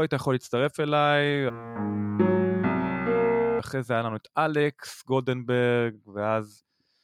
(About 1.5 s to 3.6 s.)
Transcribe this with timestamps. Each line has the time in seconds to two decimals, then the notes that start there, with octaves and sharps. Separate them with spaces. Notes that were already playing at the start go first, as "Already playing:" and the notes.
Already playing: A#2
1.76 G#2
2.19 F#3
2.64 C2
3.06 A#3